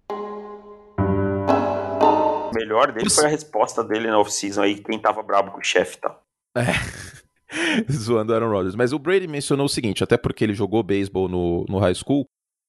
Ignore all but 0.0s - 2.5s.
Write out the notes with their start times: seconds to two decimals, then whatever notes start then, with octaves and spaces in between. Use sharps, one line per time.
0.10 G#3
0.98 G2
1.48 C#3 C#4 E5
2.01 D#4 A4 A#5